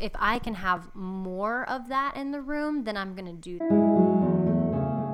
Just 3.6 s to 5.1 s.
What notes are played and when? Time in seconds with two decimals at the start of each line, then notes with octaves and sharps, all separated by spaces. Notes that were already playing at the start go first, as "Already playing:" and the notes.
Already playing: E4
3.70 G#3
3.96 F#3
4.21 E2
4.46 A3
4.73 C#3
4.98 A3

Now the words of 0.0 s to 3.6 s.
if I can have more of that in the room, then I'm going to do